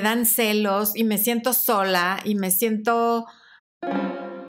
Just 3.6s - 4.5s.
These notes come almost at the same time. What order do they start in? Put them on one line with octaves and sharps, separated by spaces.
F4 C#4 G3 C4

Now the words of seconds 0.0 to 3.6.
dan celos y me siento sola y me siento